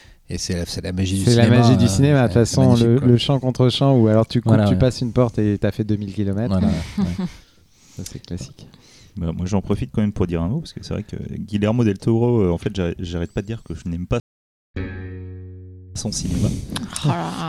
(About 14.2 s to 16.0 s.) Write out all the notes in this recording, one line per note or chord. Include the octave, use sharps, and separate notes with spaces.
F#2